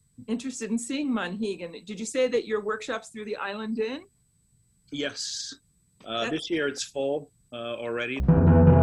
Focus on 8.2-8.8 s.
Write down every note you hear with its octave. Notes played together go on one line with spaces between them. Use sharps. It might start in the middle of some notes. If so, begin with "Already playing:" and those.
Already playing: C2
E3
F2
E3
C3 E3